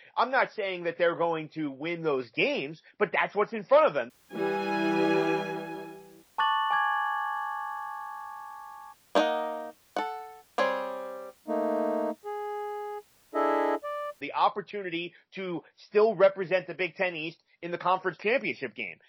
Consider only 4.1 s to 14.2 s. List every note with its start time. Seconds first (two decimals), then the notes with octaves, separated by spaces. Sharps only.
4.33 E3 G3 G#5
6.38 A5 C#6 D6 F#6 A6 F#7
6.71 G#5 D6 G#6
9.15 A#3 D#4 A4 D#5 F#5
9.96 A4 F#5
10.58 G3 C4 G#4 C#5
11.48 A3 A#3 D#4
12.25 G#4
13.34 D4 E4 G#4 A4 D#5 E5
13.84 D5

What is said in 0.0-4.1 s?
I'm not saying that they're going to win those games, but that's what's in front of them.